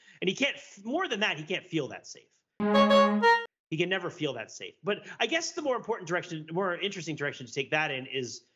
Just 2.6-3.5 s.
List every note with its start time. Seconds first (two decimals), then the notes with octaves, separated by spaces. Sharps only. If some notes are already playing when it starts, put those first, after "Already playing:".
Already playing: G#3
2.74 C#5
2.90 C#5
3.22 A#4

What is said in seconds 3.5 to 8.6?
He can never feel that safe. But I guess the more important direction, more interesting direction to take that in is